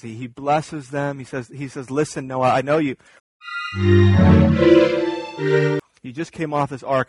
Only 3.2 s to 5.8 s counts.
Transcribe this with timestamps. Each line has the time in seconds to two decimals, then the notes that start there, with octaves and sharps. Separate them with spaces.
3.39 D#6 F6 B6
3.72 G2 F4 A#6
4.11 F2 D3 D#3 F#3 A3 C#5
4.48 E4 F4 B4 C5 D5
4.94 A5
5.34 D3 D4 G4 A#4 A#6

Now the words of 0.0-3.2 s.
He, he blesses them. He says, he says, listen, Noah, I know you,